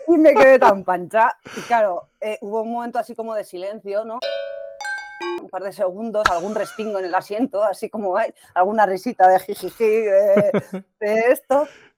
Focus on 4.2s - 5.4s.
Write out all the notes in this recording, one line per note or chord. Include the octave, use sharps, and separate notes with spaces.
C#5 D5 E5
G#5 G6
G#5
F4 A5 C#6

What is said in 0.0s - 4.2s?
y me quedé tan pancha. Y claro, eh, hubo un momento así como de silencio, ¿no?